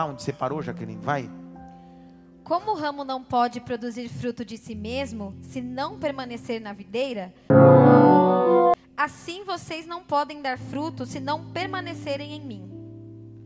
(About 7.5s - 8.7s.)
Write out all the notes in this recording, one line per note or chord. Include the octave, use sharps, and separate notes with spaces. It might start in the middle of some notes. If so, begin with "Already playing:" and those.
Already playing: A2 C#3 F3
B3
D4
F#3
B3
F4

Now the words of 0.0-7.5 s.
onde você parou, Jaqueline, vai. Como o ramo não pode produzir fruto de si mesmo, se não permanecer na videira,